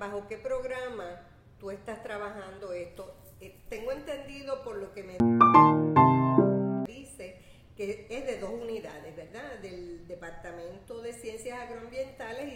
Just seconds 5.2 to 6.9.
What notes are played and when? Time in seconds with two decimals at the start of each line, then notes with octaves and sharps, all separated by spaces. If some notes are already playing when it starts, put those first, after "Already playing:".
Already playing: A#2
5.41 D6
5.54 D#3 A5 C6
5.96 C3 A5 C6
6.38 G3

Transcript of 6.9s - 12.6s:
dice que es de dos unidades, ¿verdad? Del Departamento de Ciencias Agroambientales